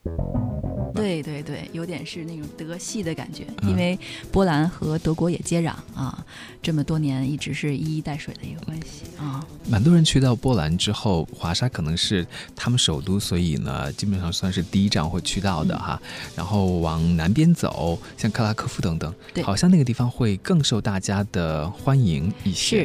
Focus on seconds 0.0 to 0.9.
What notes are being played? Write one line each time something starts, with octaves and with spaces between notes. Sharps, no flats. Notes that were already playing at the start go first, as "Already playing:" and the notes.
E2
F1
G1 G#2 B2 B3
D2 C3 G#3
F1 B2
C2 B2 G3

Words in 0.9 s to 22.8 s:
对对对，有点是那种德系的感觉，因为波兰和德国也接壤啊，这么多年一直是一衣带水的一个关系啊。蛮多人去到波兰之后，华沙可能是他们首都，所以呢，基本上算是第一站会去到的哈。然后往南边走，像克拉科夫等等，对，好像那个地方会更受大家的欢迎一些。